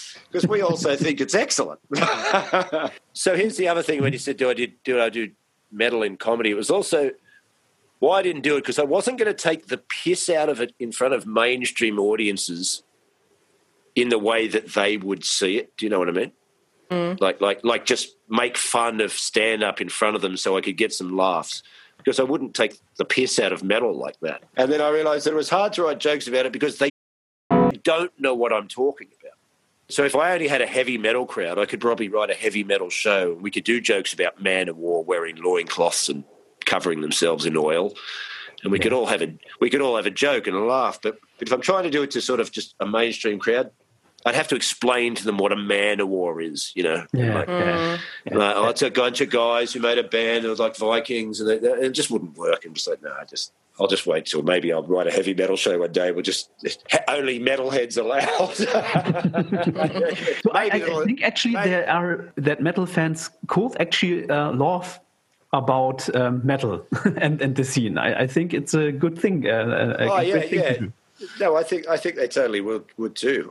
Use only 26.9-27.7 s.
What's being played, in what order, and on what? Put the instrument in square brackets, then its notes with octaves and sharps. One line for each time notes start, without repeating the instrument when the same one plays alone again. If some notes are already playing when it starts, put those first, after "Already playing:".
[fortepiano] C#3 F#3 B3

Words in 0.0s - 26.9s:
Because we also think it's excellent. so here's the other thing when you said, "Do I do, do I do metal in comedy?" It was also why I didn't do it because I wasn't going to take the piss out of it in front of mainstream audiences in the way that they would see it. Do you know what I mean? Mm. Like, like, like, just make fun of stand up in front of them so I could get some laughs because I wouldn't take the piss out of metal like that. And then I realized that it was hard to write jokes about it because they